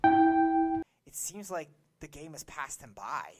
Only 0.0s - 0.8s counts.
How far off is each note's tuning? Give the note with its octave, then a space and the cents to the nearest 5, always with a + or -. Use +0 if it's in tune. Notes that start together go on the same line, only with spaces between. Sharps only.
E4 -15 G5 +0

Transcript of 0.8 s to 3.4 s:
it seems like the game has passed him by.